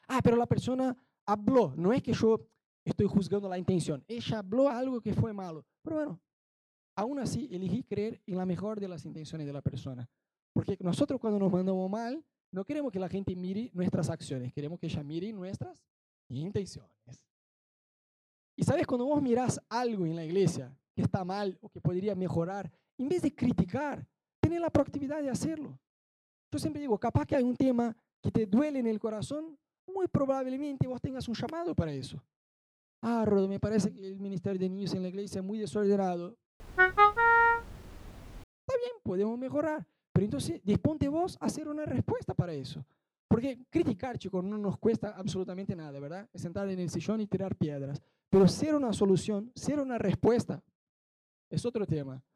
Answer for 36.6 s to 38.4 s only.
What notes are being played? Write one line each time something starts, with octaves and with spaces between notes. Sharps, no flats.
F#4
G#4
A#4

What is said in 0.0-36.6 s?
Ah, pero la persona habló. No es que yo estoy juzgando la intención. Ella habló algo que fue malo. Pero bueno, aún así elegí creer en la mejor de las intenciones de la persona. Porque nosotros cuando nos mandamos mal, no queremos que la gente mire nuestras acciones, queremos que ella mire nuestras intenciones. Sabes, cuando vos mirás algo en la iglesia que está mal o que podría mejorar, en vez de criticar, tener la proactividad de hacerlo. Yo siempre digo, capaz que hay un tema que te duele en el corazón, muy probablemente vos tengas un llamado para eso. Ah, Rodo, me parece que el ministerio de niños en la iglesia es muy desordenado.